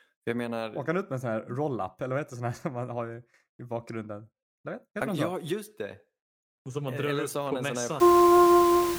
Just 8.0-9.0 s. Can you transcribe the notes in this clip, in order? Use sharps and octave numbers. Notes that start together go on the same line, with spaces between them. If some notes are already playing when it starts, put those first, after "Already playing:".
Already playing: F4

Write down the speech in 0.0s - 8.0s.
Jag menar, Åker han ut med en sån här roll-up, eller vad heter sån här som man har i, i bakgrunden? Eller vet- de ja just det. Och som man drar Eller så har han en sån här mässan.